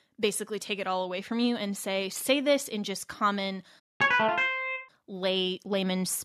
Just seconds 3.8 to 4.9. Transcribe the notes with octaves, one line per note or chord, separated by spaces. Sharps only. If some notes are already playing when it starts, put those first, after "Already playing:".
C#5
B4
A3
F4
C5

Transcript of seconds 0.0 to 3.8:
basically take it all away from you and say, say this in just common